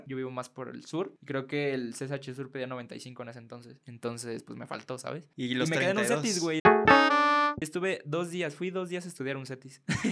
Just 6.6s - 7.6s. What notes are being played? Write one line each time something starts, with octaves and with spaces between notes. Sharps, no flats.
A3 F#4 G#4
C#4 D#4 A4
D4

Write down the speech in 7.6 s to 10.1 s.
Estuve dos días, fui dos días a estudiar un CETIS.